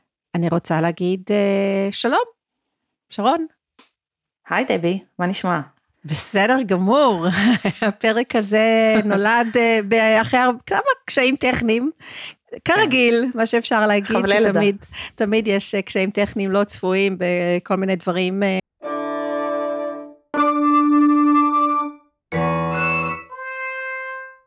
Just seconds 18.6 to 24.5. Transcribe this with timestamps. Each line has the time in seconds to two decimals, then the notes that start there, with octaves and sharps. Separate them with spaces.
18.83 D3 E4 D5
20.34 D4 D6
22.32 E2 C#6 B6 C#7
22.73 C#5 E6 F#6 C7
23.31 C5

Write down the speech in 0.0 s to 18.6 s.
אני רוצה להגיד אה, שלום, שרון. היי דבי, מה נשמע? בסדר גמור, הפרק הזה נולד אה, אחרי כמה קשיים טכניים, כרגיל, מה שאפשר להגיד, תמיד, תמיד יש אה, קשיים טכניים לא צפויים בכל מיני דברים